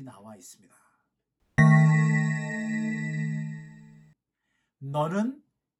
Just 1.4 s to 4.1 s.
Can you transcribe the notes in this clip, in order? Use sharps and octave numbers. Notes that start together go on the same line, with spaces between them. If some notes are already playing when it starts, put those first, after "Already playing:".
D#3 A3 A#6 B6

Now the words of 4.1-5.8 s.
너는